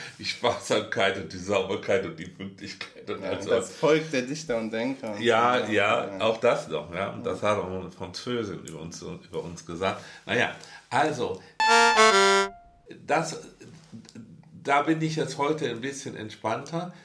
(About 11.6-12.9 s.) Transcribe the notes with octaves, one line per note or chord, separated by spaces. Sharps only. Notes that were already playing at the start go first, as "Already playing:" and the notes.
Already playing: A5
A#3
A3 F5
G3